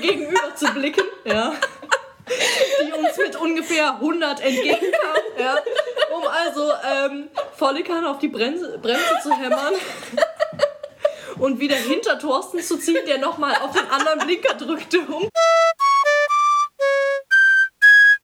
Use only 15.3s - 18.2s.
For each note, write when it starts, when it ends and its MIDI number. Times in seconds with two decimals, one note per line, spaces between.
15.35 15.71 76
15.80 16.02 85
16.05 16.28 74
16.29 16.62 86
16.80 17.17 73
17.31 17.63 91
17.82 18.13 92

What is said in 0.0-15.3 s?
gegenüber zu blicken. Ja die uns mit ungefähr 100 entgegenkam, ja, um also ähm, volle Kanne auf die Bremse, Bremse zu hämmern und wieder hinter Thorsten zu ziehen, der nochmal auf den anderen Blinker drückte, um